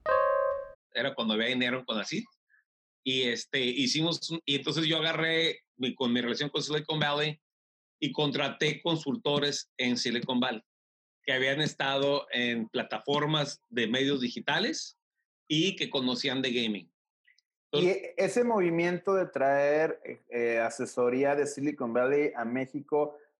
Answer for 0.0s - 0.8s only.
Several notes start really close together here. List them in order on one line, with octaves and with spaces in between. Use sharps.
D#5 C5 C#5